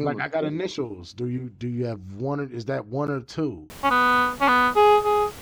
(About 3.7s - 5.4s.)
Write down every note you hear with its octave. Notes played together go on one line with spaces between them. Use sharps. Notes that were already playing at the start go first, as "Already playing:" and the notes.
C#4
B3
C#4
B3
G#4
G#4